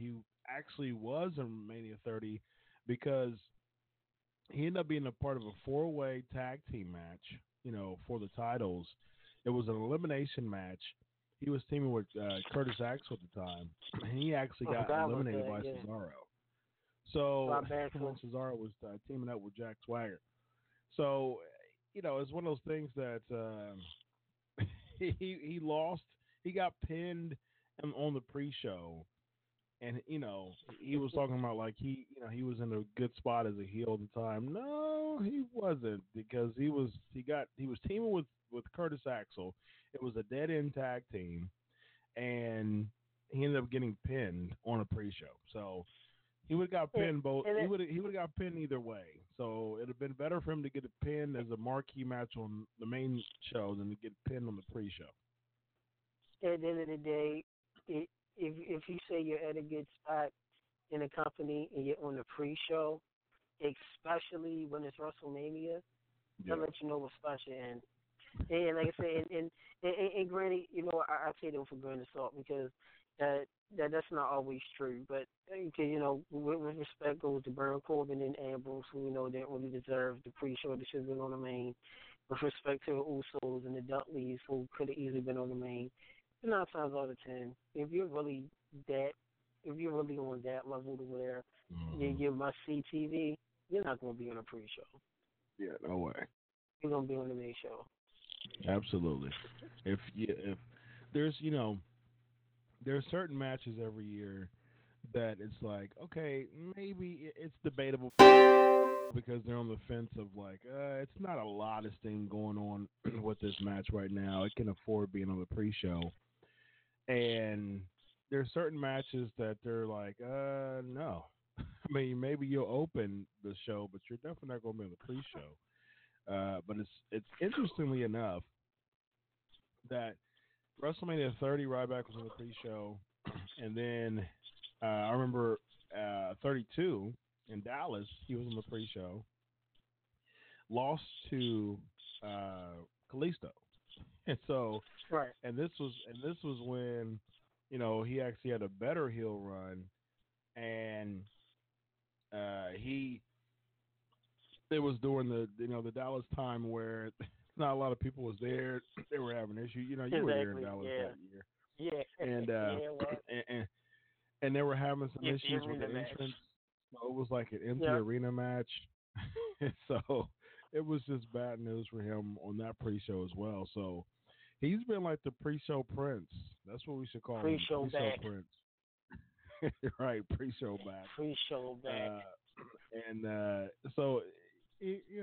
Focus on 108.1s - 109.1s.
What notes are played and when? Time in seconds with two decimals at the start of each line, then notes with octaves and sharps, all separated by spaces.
108.19 C4 G4 D5